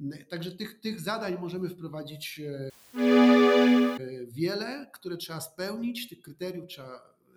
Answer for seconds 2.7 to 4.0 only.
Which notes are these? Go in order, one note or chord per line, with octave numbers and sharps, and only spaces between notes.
B3 G#4 D5